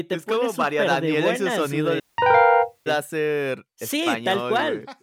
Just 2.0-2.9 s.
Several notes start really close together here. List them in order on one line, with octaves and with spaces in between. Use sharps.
A#5 B4 G5 A#4 F5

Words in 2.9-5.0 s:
láser Sí, español, tal cual.